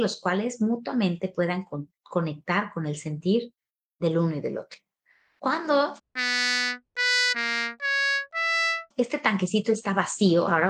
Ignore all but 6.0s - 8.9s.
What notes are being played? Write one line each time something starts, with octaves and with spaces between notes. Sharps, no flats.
B3
B4
A#3
C#5
E5